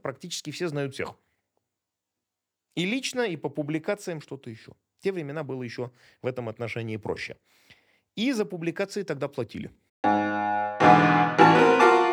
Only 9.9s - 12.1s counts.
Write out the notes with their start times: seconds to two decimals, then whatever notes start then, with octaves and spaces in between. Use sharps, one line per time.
10.04 G#2
10.80 E2 G#2 B2 D3 B3
11.39 A1 E3 F#4 A5
11.55 B3 C4 A#4
11.79 F4 F#4 A#4 F5 A5 D6